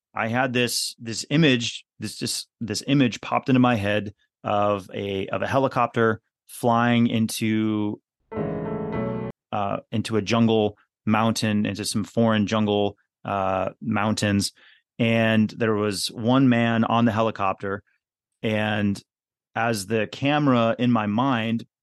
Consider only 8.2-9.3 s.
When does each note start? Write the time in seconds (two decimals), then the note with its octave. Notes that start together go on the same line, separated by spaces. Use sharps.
8.32 A3
8.36 G#1 F#2 C#3 E3 G#3
8.65 A3
8.92 B1 B2 F#3 A3